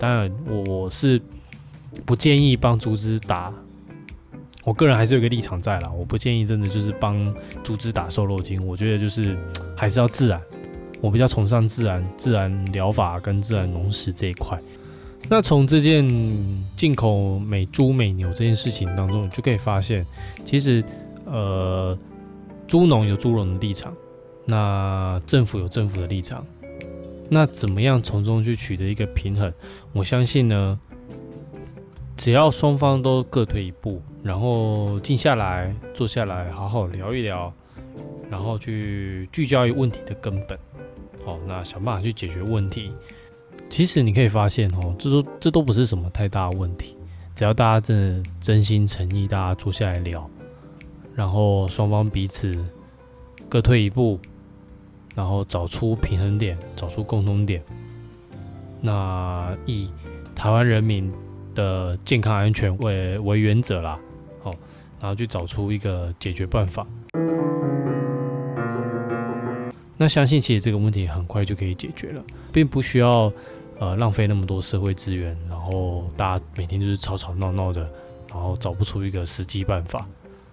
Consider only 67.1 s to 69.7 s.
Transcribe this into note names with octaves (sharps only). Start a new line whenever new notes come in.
E3
E3
D3
C#3
B2
A#2
B2
A#2
A#2
B2
B2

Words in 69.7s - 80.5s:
那相信其实这个问题很快就可以解决了，并不需要呃浪费那么多社会资源，然后大家每天就是吵吵闹闹的，然后找不出一个实际办法。